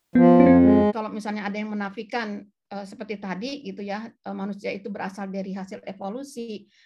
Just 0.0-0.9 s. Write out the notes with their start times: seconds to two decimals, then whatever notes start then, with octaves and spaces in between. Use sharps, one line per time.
0.15 F3 B3
0.39 F2 C#4
0.46 C4
0.62 G#3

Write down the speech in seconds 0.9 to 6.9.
kalau misalnya ada yang menafikan uh, seperti tadi gitu ya uh, manusia itu berasal dari hasil evolusi